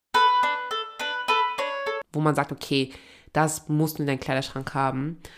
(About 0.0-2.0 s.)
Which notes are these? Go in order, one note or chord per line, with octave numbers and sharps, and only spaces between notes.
A4 B4
D4
A4
D4 B4
A4 B4
D4 C#5
A4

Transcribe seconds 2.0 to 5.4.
wo man sagt, okay, das musst du in deinem Kleiderschrank haben,